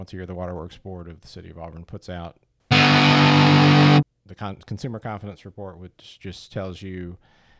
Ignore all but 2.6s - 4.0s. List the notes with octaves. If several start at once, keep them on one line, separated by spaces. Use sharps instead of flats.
D3 B3